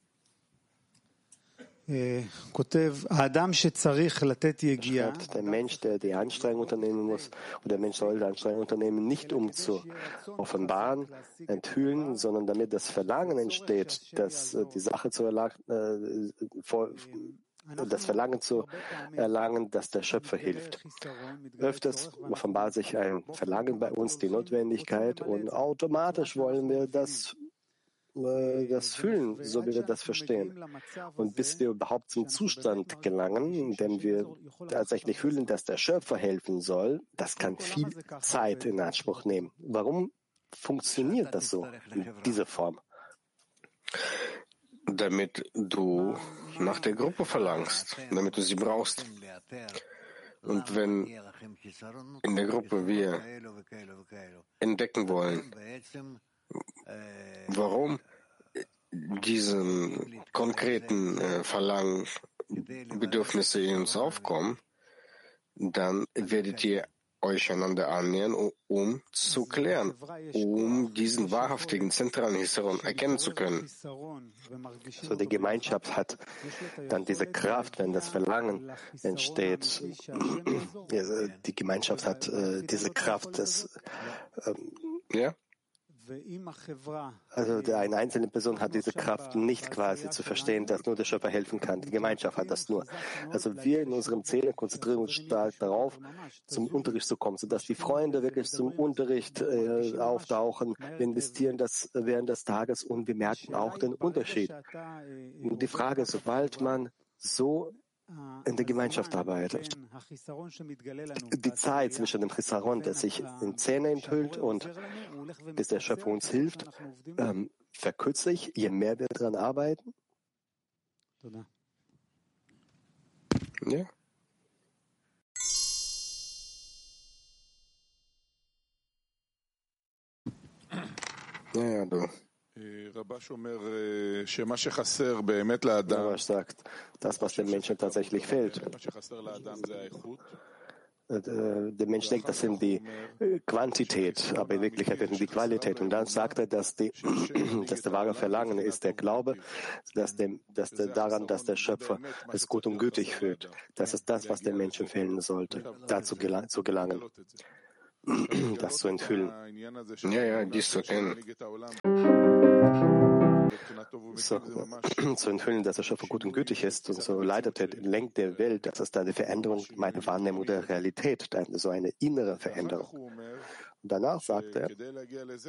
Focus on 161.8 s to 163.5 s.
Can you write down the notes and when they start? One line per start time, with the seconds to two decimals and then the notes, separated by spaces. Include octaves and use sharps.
161.84 G3
162.04 C4 D#4
162.23 G3
162.43 C4 D#4
162.62 C3
162.81 E3 G3
163.01 C3
163.21 E3 G3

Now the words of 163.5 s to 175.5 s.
So, zu enthüllen, dass der Schöpfer gut und gütig ist und so leitet er, lenkt der Welt. Das ist eine Veränderung meiner Wahrnehmung der Realität, so eine innere Veränderung. Danach sagt er,